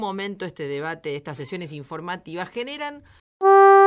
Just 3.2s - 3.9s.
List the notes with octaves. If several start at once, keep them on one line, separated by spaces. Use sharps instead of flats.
G4